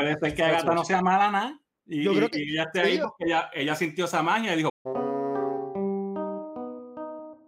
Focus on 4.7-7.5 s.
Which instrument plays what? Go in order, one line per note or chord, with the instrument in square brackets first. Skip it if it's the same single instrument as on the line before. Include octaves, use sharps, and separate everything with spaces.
[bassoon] C3
[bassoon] C#3 [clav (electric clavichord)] B3
[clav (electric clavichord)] G4
G3
D#4
B3
D#4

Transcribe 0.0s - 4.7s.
Puede ser que Agatha no sea mala nada. Y, yo creo que ella esté ahí porque ella, ella, sintió esa magia y dijo,